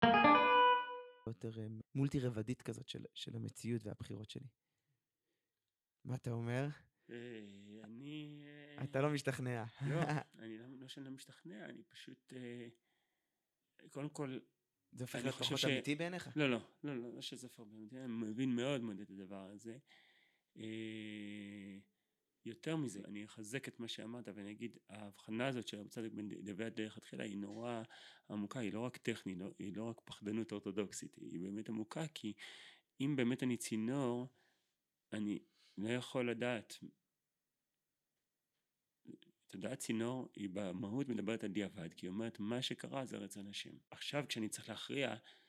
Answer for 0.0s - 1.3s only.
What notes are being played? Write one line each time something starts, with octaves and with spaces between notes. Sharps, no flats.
A#3
G#4
D4
B4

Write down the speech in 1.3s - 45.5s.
יותר אה, מולטי-רבדית כזאת של, של המציאות והבחירות שלי. מה אתה אומר? אני... אתה לא משתכנע. לא, אני לא, לא שאני לא משתכנע, אני פשוט... קודם כל... זה הופך להיות פחות. אמיתי בעיניך? לא, לא, לא, לא, לא שזה הופך אמיתי, אני מבין מאוד מאוד את הדבר הזה. יותר מזה, אני אחזק את מה שאמרת ואני אגיד, ההבחנה הזאת של צדק בן דוד דרך התחילה היא נורא עמוקה, היא לא רק טכנית, לא, היא לא רק פחדנות אורתודוקסית, היא באמת עמוקה כי אם באמת אני צינור, אני לא יכול לדעת. תודעת צינור היא במהות מדברת על דיעבד, כי היא אומרת מה שקרה זה רצון השם. עכשיו כשאני צריך להכריע